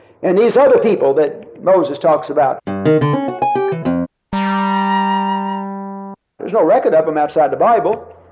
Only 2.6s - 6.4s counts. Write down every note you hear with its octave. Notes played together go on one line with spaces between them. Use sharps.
G2
D#3
D3
C#4
F#4
G#5
G4
E3
F2
G3 A#5